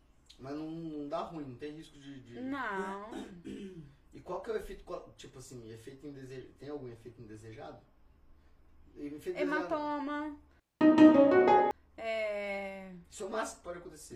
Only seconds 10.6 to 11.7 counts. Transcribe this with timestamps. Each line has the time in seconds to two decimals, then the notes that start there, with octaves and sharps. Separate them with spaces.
10.81 D#4
10.98 D#4
11.14 C#4
11.31 F#4
11.48 G#4